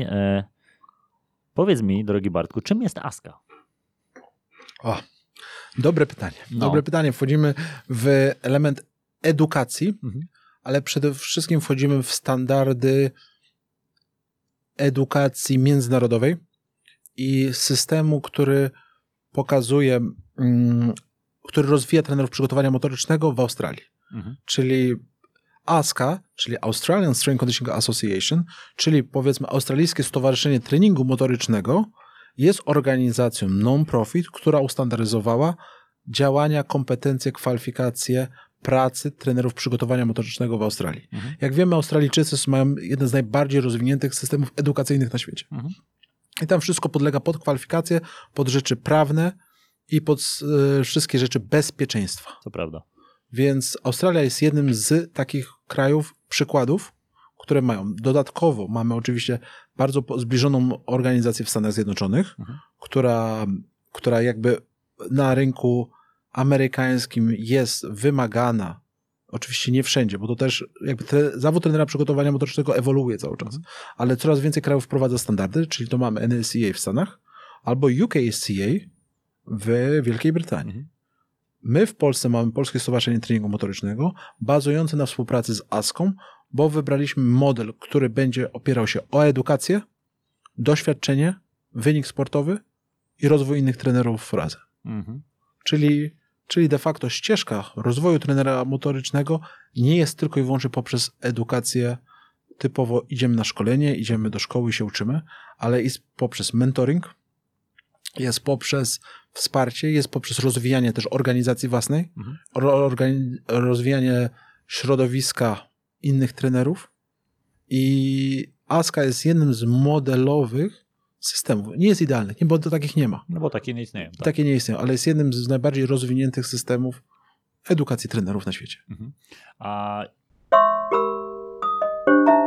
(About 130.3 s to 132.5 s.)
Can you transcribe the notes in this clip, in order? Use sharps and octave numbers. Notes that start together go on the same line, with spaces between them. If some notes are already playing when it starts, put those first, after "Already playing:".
C#5 E5 C6 C#6 E6
G4 A#4 B5 E6
D#6
D#5
D4 G4 C5 C#5
D#4 E5 A#5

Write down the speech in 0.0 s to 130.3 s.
E, Powiedz mi, drogi Bartku, czym jest ASKA? O, dobre pytanie. No. Dobre pytanie. Wchodzimy w element edukacji, Mhm. ale przede wszystkim wchodzimy w standardy edukacji międzynarodowej i systemu, który pokazuje, mm, który rozwija trenerów przygotowania motorycznego w Australii. Mhm. Czyli ASCA, czyli Australian Strength Conditioning Association, czyli powiedzmy Australijskie Stowarzyszenie Treningu Motorycznego, jest organizacją non-profit, która ustandaryzowała działania, kompetencje, kwalifikacje pracy trenerów przygotowania motorycznego w Australii. Mhm. Jak wiemy, Australijczycy mają jeden z najbardziej rozwiniętych systemów edukacyjnych na świecie. Mhm. I tam wszystko podlega pod kwalifikacje, pod rzeczy prawne i pod e, wszystkie rzeczy bezpieczeństwa. To prawda. Więc Australia jest jednym z takich krajów, przykładów, które mają. Dodatkowo mamy oczywiście bardzo zbliżoną organizację w Stanach Zjednoczonych, Mhm. która, która jakby na rynku amerykańskim jest wymagana. Oczywiście nie wszędzie, bo to też jakby tre, zawód trenera przygotowania motorycznego ewoluuje cały czas, ale coraz więcej krajów wprowadza standardy, czyli to mamy NSCA w Stanach albo UKSCA w Wielkiej Brytanii. Mhm. My w Polsce mamy Polskie Stowarzyszenie Treningu Motorycznego, bazujące na współpracy z ASKą, bo wybraliśmy model, który będzie opierał się o edukację, doświadczenie, wynik sportowy i rozwój innych trenerów razem. Mhm. Czyli, czyli de facto ścieżka rozwoju trenera motorycznego nie jest tylko i wyłącznie poprzez edukację typowo idziemy na szkolenie, idziemy do szkoły i się uczymy, ale jest poprzez mentoring, jest poprzez wsparcie, jest poprzez rozwijanie też organizacji własnej, Mhm. organi- rozwijanie środowiska innych trenerów i ASKA jest jednym z modelowych systemów. Nie jest idealny, bo takich nie ma. No bo takie nie istnieją. Tak. Takie nie istnieją, ale jest jednym z najbardziej rozwiniętych systemów edukacji trenerów na świecie. A